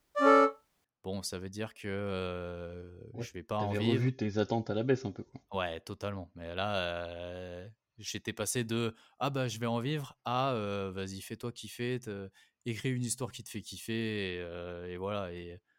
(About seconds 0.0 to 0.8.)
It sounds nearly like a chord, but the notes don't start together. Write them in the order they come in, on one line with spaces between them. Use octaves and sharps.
D5 C#4 A4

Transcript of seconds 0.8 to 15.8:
Bon, ça veut dire que euh, Ouais, je vais pas en vivre. revu tes attentes à la baisse un peu quoi. Ouais, totalement. Mais là, euh, j'étais passé de ah bah je vais en vivre à vas-y fais-toi kiffer, écris une histoire qui te fait kiffer et, et voilà et